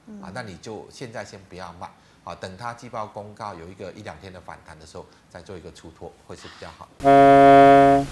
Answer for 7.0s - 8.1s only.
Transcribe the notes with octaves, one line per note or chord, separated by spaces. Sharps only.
C#3